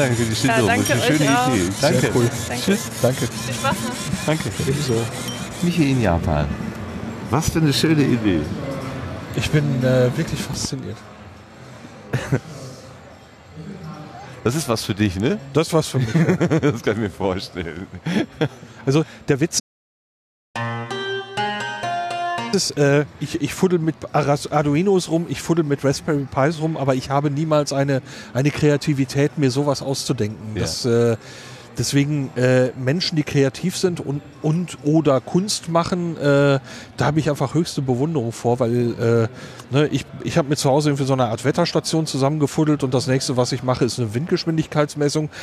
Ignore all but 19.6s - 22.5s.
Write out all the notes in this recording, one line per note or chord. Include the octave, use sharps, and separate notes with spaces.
A#2
G4
G#3
D#4
F4
F4
A#3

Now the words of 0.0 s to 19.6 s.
Dank für die Schilderung. danke das ist eine euch schöne auch. Idee. Danke. Sehr cool. Danke. Tschüss. Danke. Viel Spaß noch. Danke. Ebenso. Michi in Japan. Was für eine schöne Idee. Ich bin äh, wirklich fasziniert. Das ist was für dich, ne? Das war's für mich. Das kann ich mir vorstellen. Also der Witz